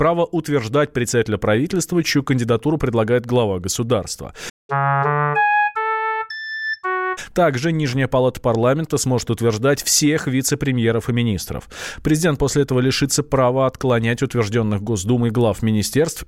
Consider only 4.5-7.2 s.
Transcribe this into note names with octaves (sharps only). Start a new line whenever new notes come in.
C#3
D3
G#5
A4
A6
F#4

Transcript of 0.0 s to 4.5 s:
право утверждать председателя правительства, чью кандидатуру предлагает глава государства.